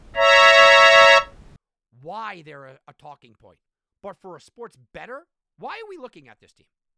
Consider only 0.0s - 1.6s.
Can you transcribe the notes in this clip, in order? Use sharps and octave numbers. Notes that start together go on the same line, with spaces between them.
C#5 E5 A#5